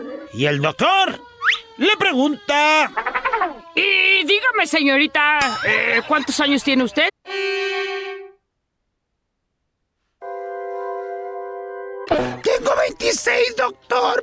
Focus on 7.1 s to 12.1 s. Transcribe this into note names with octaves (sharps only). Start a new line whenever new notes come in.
F#4 G4
G4 B4 C5 F5